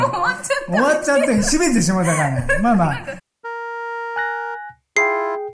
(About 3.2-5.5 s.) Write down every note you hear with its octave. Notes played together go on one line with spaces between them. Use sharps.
A#4
G#5 F#6 A#6
E4 F4 G#4 G5 C7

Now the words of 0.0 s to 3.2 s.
終わっちゃった。終わっちゃって、閉めてしまったからね。まあまあ。